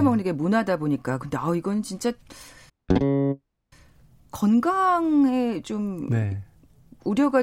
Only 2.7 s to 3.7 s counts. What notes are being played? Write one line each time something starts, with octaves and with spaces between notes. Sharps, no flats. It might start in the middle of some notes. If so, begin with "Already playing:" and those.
F#2
B2
C#3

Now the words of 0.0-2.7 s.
네. 먹는 게 문화다 보니까 근데 아 이건 진짜